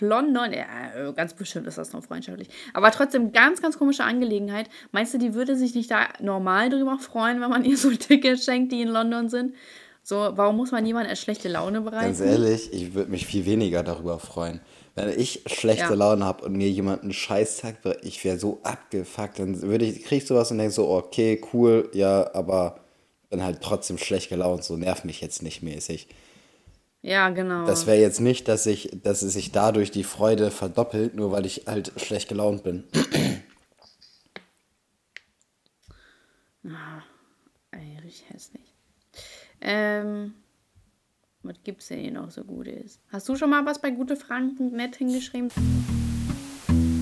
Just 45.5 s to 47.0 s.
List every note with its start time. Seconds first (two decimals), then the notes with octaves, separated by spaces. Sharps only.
45.57 E1
45.88 D#1
46.29 C#4
46.69 E2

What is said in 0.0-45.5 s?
London. Ja, ganz bestimmt ist das noch freundschaftlich. Aber trotzdem ganz, ganz komische Angelegenheit. Meinst du, die würde sich nicht da normal drüber freuen, wenn man ihr so Tickets schenkt, die in London sind? So, warum muss man jemandem erst schlechte Laune bereiten? Ganz ehrlich, ich würde mich viel weniger darüber freuen. Wenn ich schlechte Ja. Laune habe und mir jemand einen Scheißtag, be- ich wäre so abgefuckt, dann würde ich, krieg ich sowas und denke so, okay, cool, ja, aber bin halt trotzdem schlecht gelaunt, so nerv mich jetzt nicht mäßig. Ja, genau. Das wäre jetzt nicht, dass ich, dass es sich dadurch die Freude verdoppelt, nur weil ich halt schlecht gelaunt bin. Ey, richtig hässlich. Ähm, was gibt's denn hier noch so Gutes? Hast du schon mal was bei Gute Franken nett hingeschrieben,